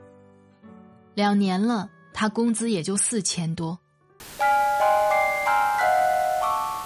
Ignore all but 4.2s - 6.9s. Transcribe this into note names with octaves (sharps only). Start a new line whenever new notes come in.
D5 G#5 F6 B6
D#5 G5 G#5 C6 F#6
D5 G5 D6 C7
G#5 A#5 C6 E6 F6 G6
D#5 F5 F#5 E6 F#6 B6
A5 C#6 D6 E6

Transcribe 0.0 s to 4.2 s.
两年了，他工资也就四千多。